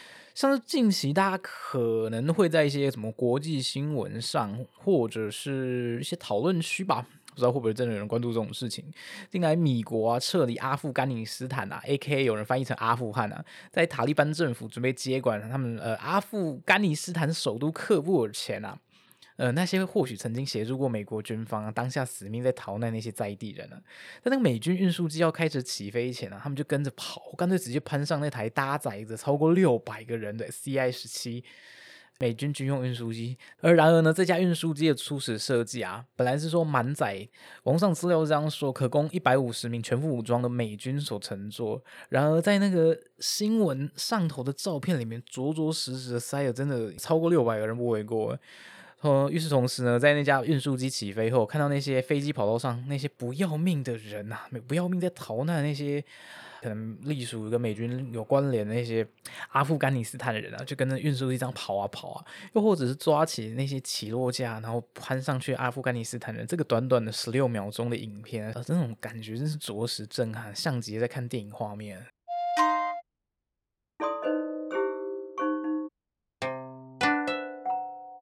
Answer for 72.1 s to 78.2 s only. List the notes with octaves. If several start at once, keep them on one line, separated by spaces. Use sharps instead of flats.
F5
D#4 A#5 C6
E4 A4 D5 C6 D#6
D#4 B4 C5 D#5
E4 G4 G#4 C5 E6
D#4 C5 C#6
D#4
C3
D4 B4 F#5
C5 E5
F#5 A#5